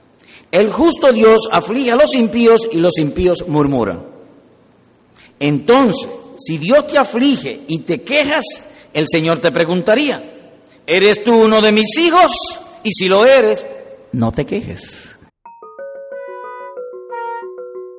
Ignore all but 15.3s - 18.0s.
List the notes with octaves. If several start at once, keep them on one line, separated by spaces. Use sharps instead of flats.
A#5
A4
C#5
C#5
B4 C#5
F#4
A4
C#5
B4
F#4
A#4 B4
B4
F#4
B4
F#4